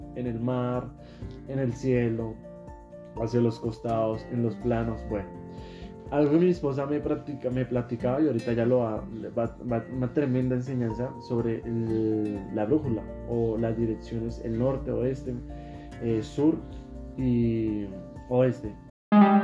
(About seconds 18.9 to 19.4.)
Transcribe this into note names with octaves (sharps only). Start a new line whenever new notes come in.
G#3
G3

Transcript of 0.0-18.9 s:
En el mar, en el cielo, hacia los costados, en los planos, bueno. Algo que mi esposa me, practica, me platicaba y ahorita ya lo va, va, una tremenda enseñanza sobre la brújula o las direcciones, el norte, oeste, eh, sur y oeste,